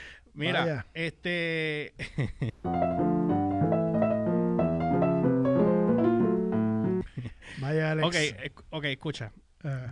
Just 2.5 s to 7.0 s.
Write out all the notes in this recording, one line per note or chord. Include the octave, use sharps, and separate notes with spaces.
F2 F#5
F5
E5
F5
D3 F3 A3
G2 F#5
F5
E3 A3
E5
A2 D#5
E5
D#5
F3 A#3
E2 E5
F5
C#3 F3
E5
C3 B4
C#5
F3 G#3
C5
A#2 B4
E4
F4
F#3 A3 F4
A2
F#3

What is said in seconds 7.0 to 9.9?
Vaya Alex. ok eh, ok escucha Ajá.